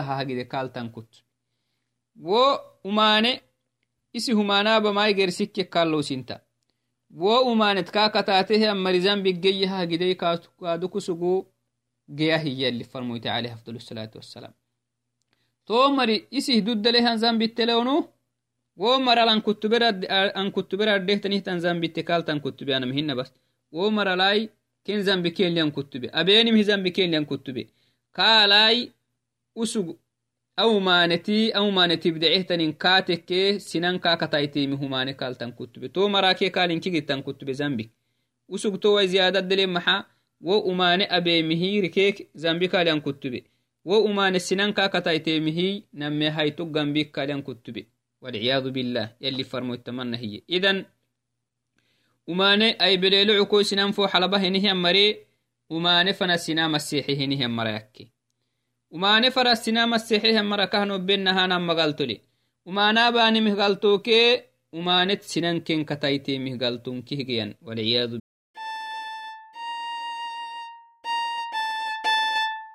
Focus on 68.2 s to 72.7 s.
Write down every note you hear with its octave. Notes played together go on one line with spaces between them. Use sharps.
A5
A#5
A#5
A5
A5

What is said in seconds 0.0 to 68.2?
هاجد كالتن كت و أماني isi humanaba maiger sikke kallo sinta wo umanet kakatatehe amari zambik geyaha gidey kadu kusugu geya hiyalli farmoyte aleh afdal salatu wassalam to mari isih duddalehan zambittelewnu wo maral an kuttuberadehtanihtan zambitte kaltan kuttube anam hinna bas wo maralai ken zambi kenlian kuttube abenimhi zambi kenlian kuttube kaalai usug aumaneti aumaneti bidecehtanin katekke sinan kakataitemi humane kaltan kuttube to marake kalinkigittan kuttube zambik usug towai ziyadaddele maxa wo umane abemihi rikeek zambi kalian kuttube wo umane sinan kakataitemihi namme haytug gambik kalian kuttube walciyadu billah yalli farmoittamanna hiye idan umane ay belelo cukoy sinan fo xalaba hinihian mare umane fana sina masiixi hinihian mara yakke umane fara sina masiixihan mara kahnobenahanan magaltole umanabanimih galtoke umanet sinanken kataitemih galtonkihgeyan walciyadu